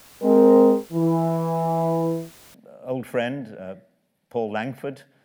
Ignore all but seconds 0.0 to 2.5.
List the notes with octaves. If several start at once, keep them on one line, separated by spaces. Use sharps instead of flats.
G#3 C4 A#4
E3